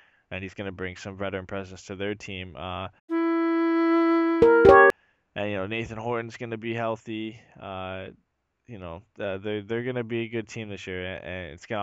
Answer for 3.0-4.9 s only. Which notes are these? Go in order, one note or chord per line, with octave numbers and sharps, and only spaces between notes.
E4
A#4
G4 C#5